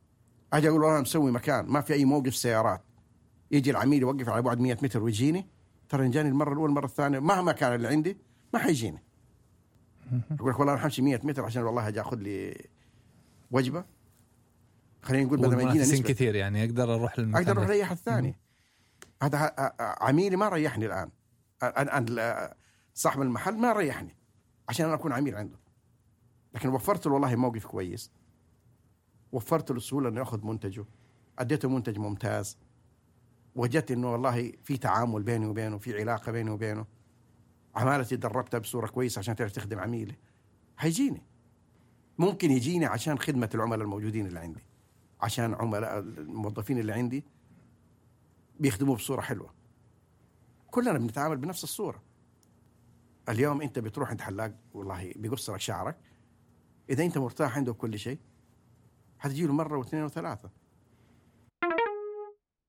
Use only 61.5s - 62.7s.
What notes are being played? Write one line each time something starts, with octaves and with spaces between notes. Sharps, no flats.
F4
E4
A#4
G#4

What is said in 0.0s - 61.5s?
أجي أقول والله أنا مسوي مكان ما في أي موقف سيارات. يجي العميل يوقف على بعد 100 متر ويجيني. ترى جاني المرة الأولى المرة الثانية مهما كان اللي عندي ما حيجيني. أقول لك والله أنا حمشي 100 متر عشان والله أجي أخذ لي وجبة. خلينا نقول بدل ما يجينا نسبة. كثير يعني أقدر أروح للمكان أقدر أروح. اريح الثاني هذا عميلي ما ريحني الآن. الان ال- صاحب المحل ما ريحني عشان أنا أكون عميل عنده. لكن وفرت له والله موقف كويس. وفرت له السهوله إنه يأخذ منتجه. أديته منتج ممتاز. وجدت إنه والله في تعامل بيني وبينه في علاقة بيني وبينه. عمالتي دربتها بصورة كويسة عشان تعرف تخدم عميلي. حيجيني ممكن يجيني عشان خدمة العملاء الموجودين اللي عندي. عشان عملاء الموظفين اللي عندي بيخدموه بصورة حلوة. كلنا بنتعامل بنفس الصورة. اليوم انت بتروح عند حلاق والله بيقص لك شعرك. إذا انت مرتاح عنده كل شيء حتجي له مرة واثنين وثلاثة.